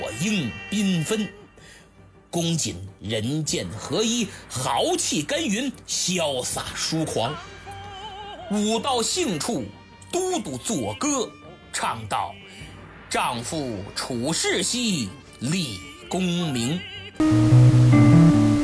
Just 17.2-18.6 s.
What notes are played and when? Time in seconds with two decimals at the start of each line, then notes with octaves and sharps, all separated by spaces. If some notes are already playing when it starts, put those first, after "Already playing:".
Already playing: D#4
17.31 A#2
17.51 B2
17.72 B2
17.93 A2 D4
18.13 E3
18.33 A2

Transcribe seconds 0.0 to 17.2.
英缤纷。公瑾人剑合一，豪气干云，潇洒疏狂。武到兴处，都督作歌，唱道：“丈夫处世兮，立功名；